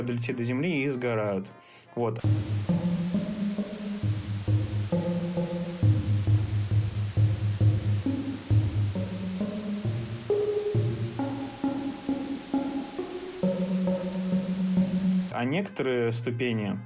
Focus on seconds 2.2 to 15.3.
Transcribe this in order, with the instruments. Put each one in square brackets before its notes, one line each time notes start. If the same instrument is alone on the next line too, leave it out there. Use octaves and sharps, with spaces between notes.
[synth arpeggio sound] G#2
F3
G#3
G#3
G#2
G#2
F3
F3
G#2
G#2
G#2
G#2
G#2
C#4
G#2
F#3
G#3
A#2
G#4
A#2
C#4
C#4
C#4
C#4
F#4
F#3
F#3
F#3
F#3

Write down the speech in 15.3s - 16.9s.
А некоторые ступени,